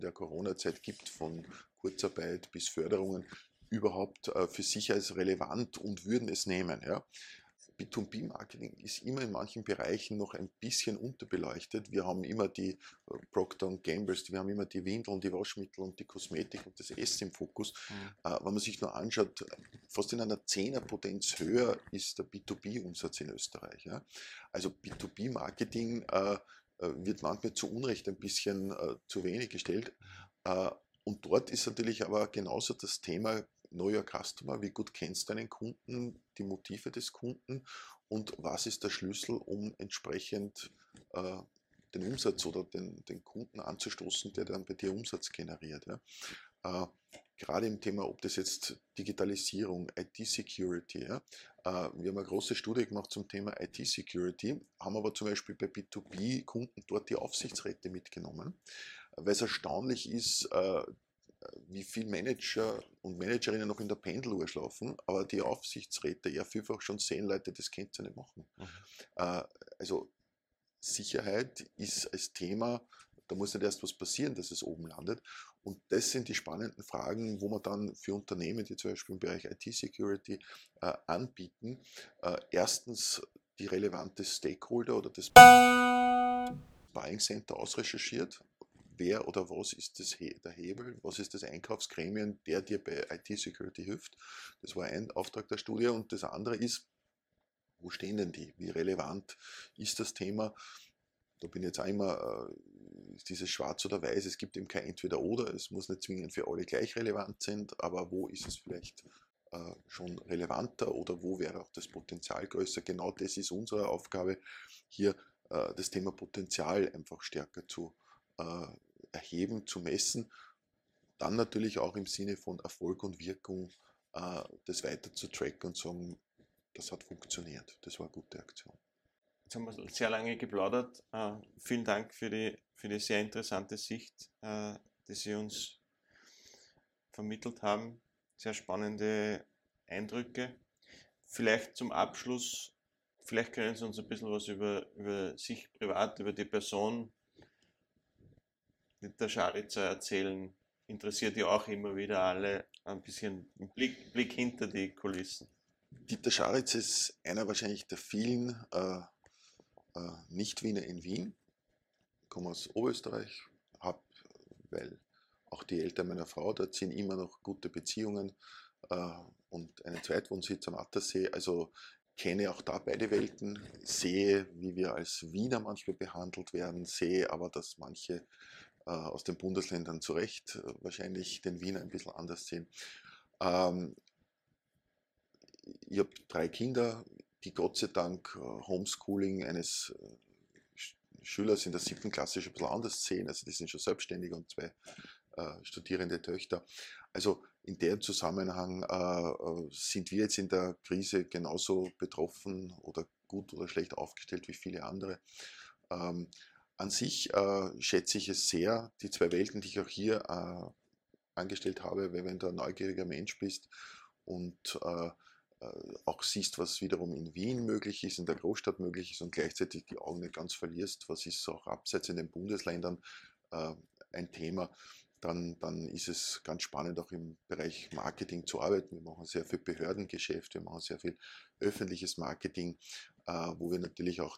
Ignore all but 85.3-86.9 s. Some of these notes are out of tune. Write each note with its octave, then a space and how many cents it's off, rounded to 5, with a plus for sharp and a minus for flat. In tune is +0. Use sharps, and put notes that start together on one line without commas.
B3 +0 F#5 +0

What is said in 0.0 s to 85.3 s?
der Corona-Zeit gibt, von Kurzarbeit bis Förderungen, überhaupt äh, für sich als relevant und würden es nehmen. Ja. B2B-Marketing ist immer in manchen Bereichen noch ein bisschen unterbeleuchtet. Wir haben immer die äh, Procter Gambles, wir haben immer die Windeln, die Waschmittel und die Kosmetik und das Essen im Fokus. Mhm. Äh, wenn man sich nur anschaut, fast in einer Zehnerpotenz höher ist der B2B-Umsatz in Österreich. Ja. Also B2B-Marketing äh, äh, wird manchmal zu Unrecht ein bisschen äh, zu wenig gestellt. Äh, und dort ist natürlich aber genauso das Thema Know Your Customer, wie gut kennst du deinen Kunden, die Motive des Kunden und was ist der Schlüssel, um entsprechend äh, den Umsatz oder den, den Kunden anzustoßen, der dann bei dir Umsatz generiert. Ja. Äh, gerade im Thema, ob das jetzt Digitalisierung, IT-Security, ja. äh, wir haben eine große Studie gemacht zum Thema IT-Security, haben aber zum Beispiel bei B2B-Kunden dort die Aufsichtsräte mitgenommen, weil es erstaunlich ist, äh, wie viele Manager und Managerinnen noch in der Pendeluhr schlafen, aber die Aufsichtsräte ja vielfach schon sehen, Leute, das könnt ihr nicht machen. Mhm. Äh, also Sicherheit ist als Thema, da muss nicht erst was passieren, dass es oben landet. Und das sind die spannenden Fragen, wo man dann für Unternehmen, die zum Beispiel im Bereich IT-Security äh, anbieten, äh, erstens die relevante Stakeholder oder das